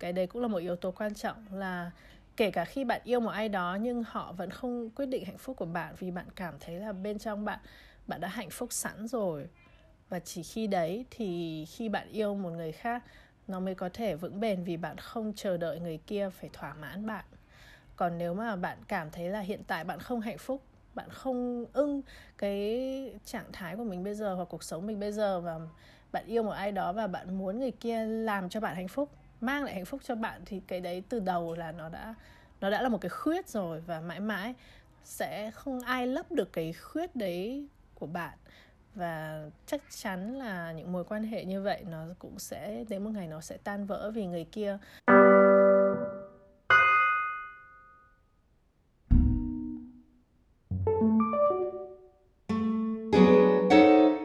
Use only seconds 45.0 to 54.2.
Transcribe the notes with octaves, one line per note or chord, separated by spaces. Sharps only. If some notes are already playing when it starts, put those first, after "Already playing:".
G3 B3 D5
D#6 F#6 C7
B3 D#4
F#2
A4
A3
D6
D5
F#4
A3
F#3 B3 D4 G#4
D#4 A4 C5 C#5 E5 F#5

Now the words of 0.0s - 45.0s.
Cái đấy cũng là một yếu tố quan trọng là kể cả khi bạn yêu một ai đó, nhưng họ vẫn không quyết định hạnh phúc của bạn vì bạn cảm thấy là bên trong bạn bạn đã hạnh phúc sẵn rồi. Và chỉ khi đấy thì khi bạn yêu một người khác, nó mới có thể vững bền vì bạn không chờ đợi người kia phải thỏa mãn bạn. Còn nếu mà bạn cảm thấy là hiện tại bạn không hạnh phúc, bạn không ưng cái trạng thái của mình bây giờ hoặc cuộc sống mình bây giờ và bạn yêu một ai đó và bạn muốn người kia làm cho bạn hạnh phúc mang lại hạnh phúc cho bạn thì cái đấy từ đầu là nó đã nó đã là một cái khuyết rồi và mãi mãi sẽ không ai lấp được cái khuyết đấy của bạn. Và chắc chắn là những mối quan hệ như vậy nó cũng sẽ, đến một ngày nó sẽ tan vỡ vì người kia